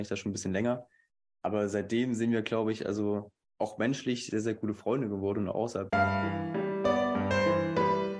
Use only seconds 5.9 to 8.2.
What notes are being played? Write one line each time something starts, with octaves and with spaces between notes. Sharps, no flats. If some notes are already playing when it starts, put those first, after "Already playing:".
G2 F5
E3
G3
B3 D5
G2
C5
E3
G3 B4